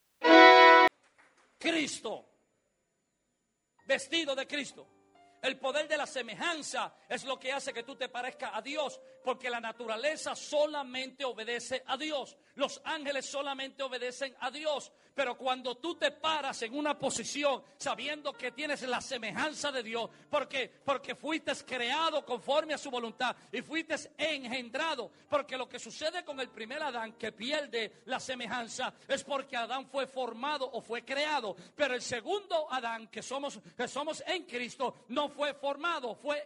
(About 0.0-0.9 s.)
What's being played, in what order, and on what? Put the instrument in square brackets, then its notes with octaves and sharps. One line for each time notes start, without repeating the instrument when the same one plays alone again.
[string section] E4 F#4 [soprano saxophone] B4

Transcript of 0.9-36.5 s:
Cristo, vestido de Cristo, el poder de la semejanza es lo que hace que tú te parezcas a Dios, porque la naturaleza solamente obedece a Dios. Los ángeles solamente obedecen a Dios. Pero cuando tú te paras en una posición sabiendo que tienes la semejanza de Dios, porque porque fuiste creado conforme a su voluntad y fuiste engendrado, porque lo que sucede con el primer Adán que pierde la semejanza es porque Adán fue formado o fue creado, pero el segundo Adán que somos que somos en Cristo no fue formado, fue